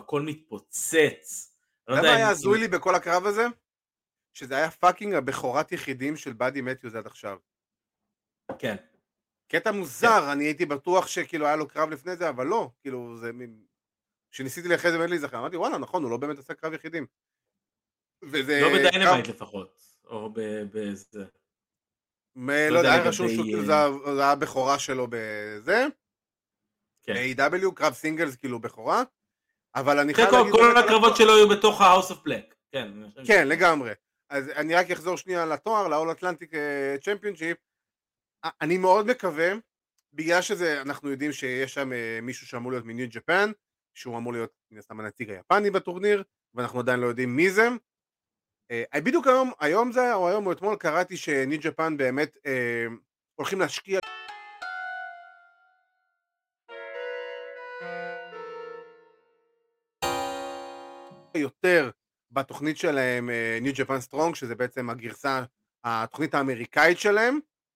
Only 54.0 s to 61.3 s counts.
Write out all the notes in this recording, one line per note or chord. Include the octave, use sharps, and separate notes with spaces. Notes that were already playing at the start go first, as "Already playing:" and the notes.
F#4 A4
G#4
F5 F#5
F4 A#4 C#5 E5
B4 A#5
B4 B5
F3 A#5
E2 A4 A#4
C#4 F4 B4 D#5 G5 A#5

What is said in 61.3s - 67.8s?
יותר בתוכנית שלהם New Japan Strong, שזה בעצם הגרסה, התוכנית האמריקאית שלהם,